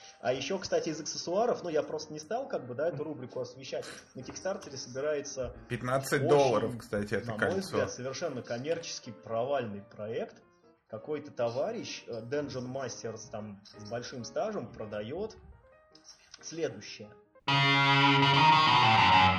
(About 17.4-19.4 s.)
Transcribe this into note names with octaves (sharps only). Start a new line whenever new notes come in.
C#3
C#3
C#3
D#3
D#3
B2
A2
F#2
F#2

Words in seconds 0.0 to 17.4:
А еще, кстати, из аксессуаров, ну, я просто не стал, как бы, да, эту рубрику освещать. На Кикстартере собирается... 15 очень, долларов, кстати, это на кольцо. На мой взгляд, совершенно коммерческий провальный проект. Какой-то товарищ, э, Dungeon Masters, там, с большим стажем, продает следующее.